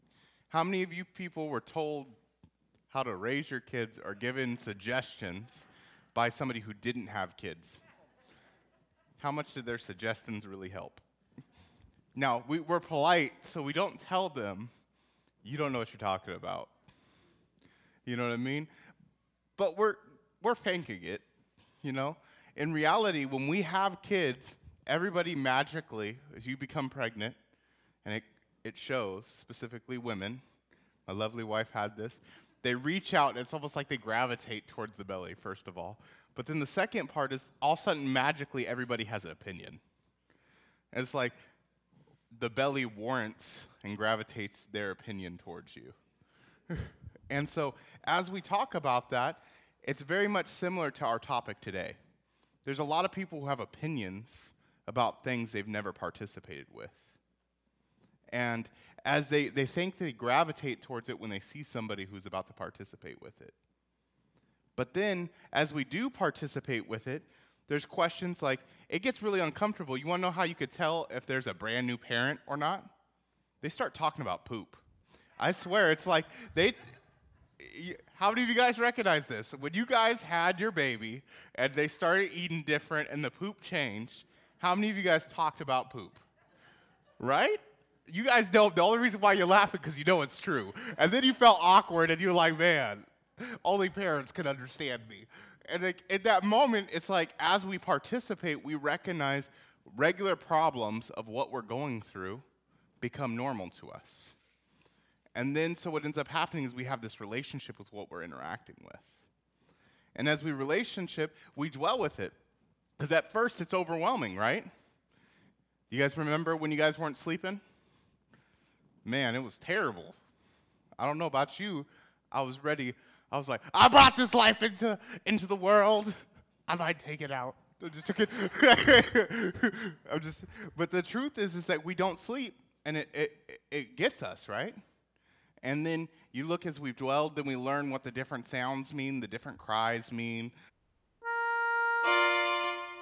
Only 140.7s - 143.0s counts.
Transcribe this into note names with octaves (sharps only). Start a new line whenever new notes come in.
A#4
F4 D5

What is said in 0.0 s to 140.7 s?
How many of you people were told how to raise your kids are given suggestions by somebody who didn't have kids. How much did their suggestions really help? Now, we, are polite, so we don't tell them, you don't know what you're talking about. You know what I mean? But we're, we're faking it, you know? In reality, when we have kids, everybody magically, as you become pregnant, and it, it shows, specifically women, my lovely wife had this, they reach out, and it's almost like they gravitate towards the belly, first of all. But then the second part is all of a sudden, magically, everybody has an opinion. And it's like the belly warrants and gravitates their opinion towards you. and so, as we talk about that, it's very much similar to our topic today. There's a lot of people who have opinions about things they've never participated with. And as they, they think they gravitate towards it when they see somebody who's about to participate with it. But then, as we do participate with it, there's questions like it gets really uncomfortable. You want to know how you could tell if there's a brand new parent or not? They start talking about poop. I swear, it's like they. How many of you guys recognize this? When you guys had your baby and they started eating different and the poop changed, how many of you guys talked about poop? Right? You guys know the only reason why you're laughing because you know it's true. And then you felt awkward and you're like, man, only parents can understand me. And like, in that moment, it's like as we participate, we recognize regular problems of what we're going through become normal to us. And then, so what ends up happening is we have this relationship with what we're interacting with. And as we relationship, we dwell with it. Because at first it's overwhelming, right? You guys remember when you guys weren't sleeping? Man, it was terrible. I don't know about you. I was ready. I was like, I brought this life into, into the world. I might take it out. I'm just I'm just, but the truth is, is that we don't sleep, and it, it, it gets us, right? And then you look as we've dwelled, then we learn what the different sounds mean, the different cries mean.